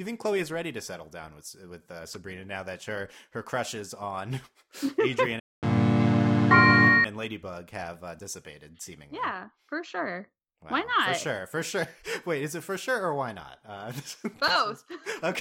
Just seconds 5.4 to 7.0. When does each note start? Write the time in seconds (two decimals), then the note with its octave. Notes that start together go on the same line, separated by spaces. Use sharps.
5.63 G2 A#2 D3
6.51 C6 C#6 F6 A#6 D7